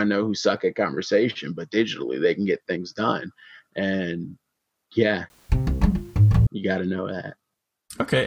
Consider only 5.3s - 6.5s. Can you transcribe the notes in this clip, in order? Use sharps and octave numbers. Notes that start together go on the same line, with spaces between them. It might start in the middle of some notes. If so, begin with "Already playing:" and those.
C3
C2
F#3 G#3
F4
G#2
A1 D2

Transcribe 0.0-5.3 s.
know who suck at conversation, but digitally they can get things done. And yeah,